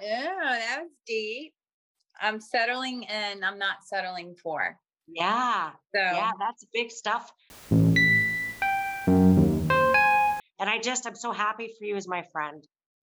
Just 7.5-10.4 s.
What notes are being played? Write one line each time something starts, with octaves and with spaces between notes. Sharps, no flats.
A1
B6
G5
F#2
D#2
C5
G#5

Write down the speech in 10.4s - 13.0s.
And I just, I'm so happy for you as my friend.